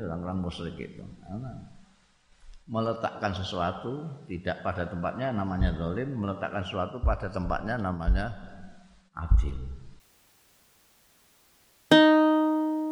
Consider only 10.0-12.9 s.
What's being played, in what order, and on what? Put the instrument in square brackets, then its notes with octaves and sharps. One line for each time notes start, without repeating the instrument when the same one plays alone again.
[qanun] D#4